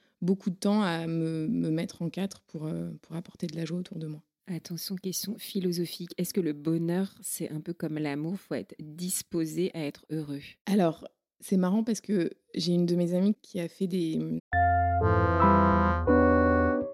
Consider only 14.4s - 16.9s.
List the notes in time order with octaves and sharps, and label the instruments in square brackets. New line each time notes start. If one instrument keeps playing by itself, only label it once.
[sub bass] F2 [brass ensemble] F5 [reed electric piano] A6
[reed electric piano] G#2 A4 [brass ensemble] E3 [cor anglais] F3
[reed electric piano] G3 B5 E6
[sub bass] E2
[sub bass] E2 [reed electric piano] B3 D4 B4 [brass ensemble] D#4 G4 C#5 [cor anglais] F#4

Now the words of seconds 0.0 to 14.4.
beaucoup de temps à me, mettre en quatre pour, pour apporter de la joie autour de moi. Attention, question philosophique. Est-ce que le bonheur, c'est un peu comme l'amour? Faut être disposé à être heureux Alors, c'est marrant parce que j'ai une de mes amies qui a fait des,